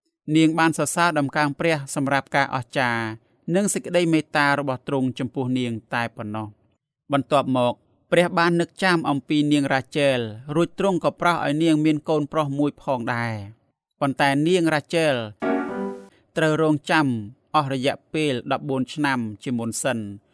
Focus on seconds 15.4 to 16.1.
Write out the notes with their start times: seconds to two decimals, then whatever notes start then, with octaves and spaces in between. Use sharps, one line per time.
15.42 A#3 C#4 D4 F#4 C#5 E5
15.68 G3 B3